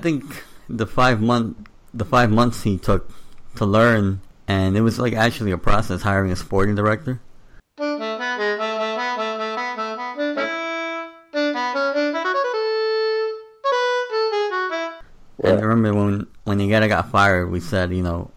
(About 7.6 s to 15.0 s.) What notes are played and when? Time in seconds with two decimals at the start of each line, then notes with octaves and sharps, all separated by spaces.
7.80 D4
8.00 A3
8.19 B3
8.38 G#3
8.59 A3
8.79 A3
8.98 B3
9.18 A3
9.38 A3
9.57 B3
9.77 A3
9.97 B3
10.17 D4
10.36 A3 C#4 E4
11.35 D4
11.55 B3
11.75 C#4
11.94 D4
12.14 E4
12.24 F#4
12.34 C#5
12.44 B4
12.53 A4
13.65 C#5
13.72 B4
14.12 A4
14.32 G#4
14.52 F#4
14.71 E4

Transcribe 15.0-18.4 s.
And I remember when when Higuera got fired, we said, you know,